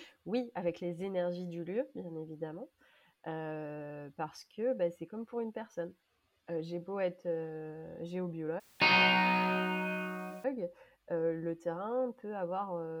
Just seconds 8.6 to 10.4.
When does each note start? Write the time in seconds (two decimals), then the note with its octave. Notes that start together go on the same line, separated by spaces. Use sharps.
8.82 F#3 D#4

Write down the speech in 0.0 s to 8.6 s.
oui, avec les énergies du lieu, bien évidemment, parce que, bah, c'est comme pour une personne. J'ai beau être, heu,